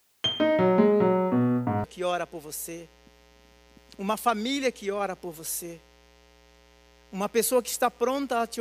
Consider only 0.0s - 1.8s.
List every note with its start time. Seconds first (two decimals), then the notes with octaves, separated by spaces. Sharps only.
0.24 G7
0.40 D#4
0.59 F#3
0.78 G#3
1.00 F#3
1.32 B2
1.67 G#2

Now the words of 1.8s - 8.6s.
que ora por você, uma família que ora por você, uma pessoa que está pronta a te